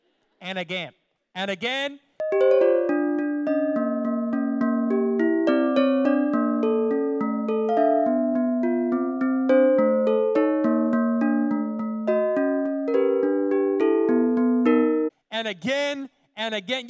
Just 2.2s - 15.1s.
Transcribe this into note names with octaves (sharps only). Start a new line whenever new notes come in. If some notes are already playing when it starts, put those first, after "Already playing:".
Already playing: D#5
G4
C5
C#5
F4 D5
D4
D4
C#4 D#5
A#3
A#3
C#4
A#3
G4
E4
C4 D5
C4 C#5
D4 D5
A#3
A4
C#4
A3
A4
F5
D4 E5
B3
B3
F4
C4
C4
D4 C5
A3
A4
D#4 C#5
A#3
A#3
D4
A3
A3
F#4 D#5
C#4
C#4
A#4
G4 B4
D4
G4
E4 A4
B3
B3
D#4 A#4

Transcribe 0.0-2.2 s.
and again and again